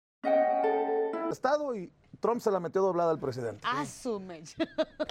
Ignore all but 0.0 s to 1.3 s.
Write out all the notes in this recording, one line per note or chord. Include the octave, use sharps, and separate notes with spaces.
C#4 D#5 F#5 G5
A4
E4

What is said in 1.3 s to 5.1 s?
Estado y Trump se la metió doblada al presidente. Asume.